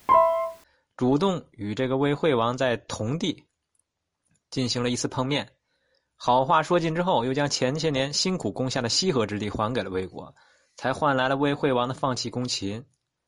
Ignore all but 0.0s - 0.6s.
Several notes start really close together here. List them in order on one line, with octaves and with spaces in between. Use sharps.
C6 B5 E5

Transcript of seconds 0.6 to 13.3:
主动与这个魏惠王在同地进行了一次碰面。好话说尽之后，又将前些年辛苦攻下的西河之地还给了魏国，才换来了魏惠王的放弃攻秦。